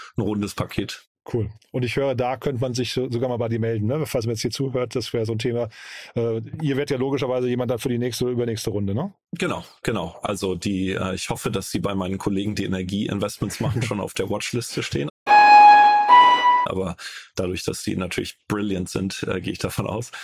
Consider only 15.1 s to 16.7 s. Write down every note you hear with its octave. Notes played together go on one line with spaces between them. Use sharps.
G#5
B5